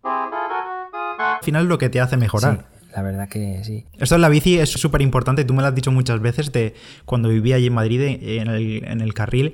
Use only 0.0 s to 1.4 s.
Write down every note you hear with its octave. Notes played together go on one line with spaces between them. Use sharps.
C4 E4 G4 G#4
E4 F4 G#4 A4
F#4 A4 A#4 G#5
F#4
F4 G#4 D#6
A3 A4 F#5 G#5 C6 C#6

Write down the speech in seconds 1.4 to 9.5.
final es lo que te hace mejorar. La verdad que sí. Esto en la bici es súper importante, tú me lo has dicho muchas veces de cuando vivía allí en Madrid en el, carril,